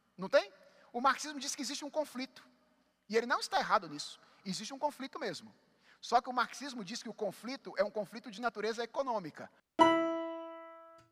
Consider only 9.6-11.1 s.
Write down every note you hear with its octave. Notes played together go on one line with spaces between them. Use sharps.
E4 B5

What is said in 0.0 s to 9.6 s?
Não tem? O marxismo diz que existe um conflito. E ele não está errado nisso. Existe um conflito mesmo. Só que o marxismo diz que o conflito é um conflito de natureza econômica.